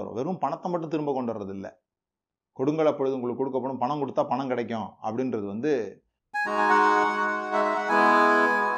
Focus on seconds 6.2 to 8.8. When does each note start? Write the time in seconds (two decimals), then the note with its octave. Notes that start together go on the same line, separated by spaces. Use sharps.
6.34 G#5
6.46 G#3 D#4 F#4 A#5
6.58 G#5
6.70 F#5
6.82 F#5
7.17 G#3 D#4 F#4
7.53 E5
7.65 E5
7.76 F#5
7.88 G#3 B3 E4 G#5
8.60 B3 F#4